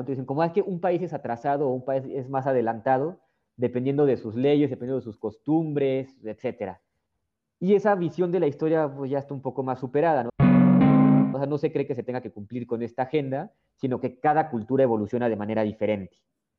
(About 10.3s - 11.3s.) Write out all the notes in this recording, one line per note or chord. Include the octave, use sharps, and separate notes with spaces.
C#3 F#3 B3
D3 F3 G#3 C4